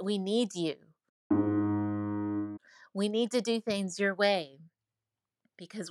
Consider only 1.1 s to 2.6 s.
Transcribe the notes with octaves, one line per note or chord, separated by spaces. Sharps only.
G#2